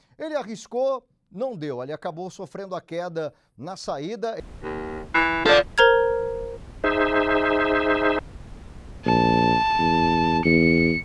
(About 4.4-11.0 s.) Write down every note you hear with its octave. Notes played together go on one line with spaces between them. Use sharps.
D#2
E3
F3 A4 D5
A#4 C5 A#5 F6 G#6
D#4 G#4 C5 E5
A#1 A5
E2
E2 C#7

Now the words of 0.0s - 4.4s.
Ele arriscou, não deu. Ele acabou sofrendo a queda na saída.